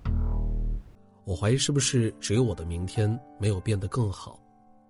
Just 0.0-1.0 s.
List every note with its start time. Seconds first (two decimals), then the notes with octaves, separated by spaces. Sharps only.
0.05 D#1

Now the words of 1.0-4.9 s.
我怀疑是不是只有我的明天没有变得更好。